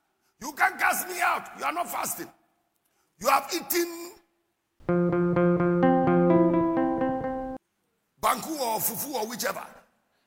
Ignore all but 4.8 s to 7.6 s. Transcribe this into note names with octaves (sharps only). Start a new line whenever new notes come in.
F3
F3
F3
F3
C4
F3
E4
E4
C4
C4
C4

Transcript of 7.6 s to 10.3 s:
banku or fufu or whichever.